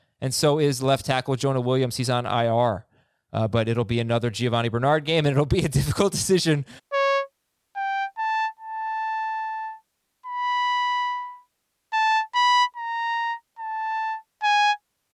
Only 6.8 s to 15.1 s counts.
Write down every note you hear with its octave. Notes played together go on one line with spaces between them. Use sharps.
C#5
G5
A5
A5
B5
A5
B5
A#5
A5
G#5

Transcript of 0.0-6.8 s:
and so is left tackle Jonah Williams. He's on IR. Uh, but it'll be another Giovanni Bernard game, and it'll be a difficult decision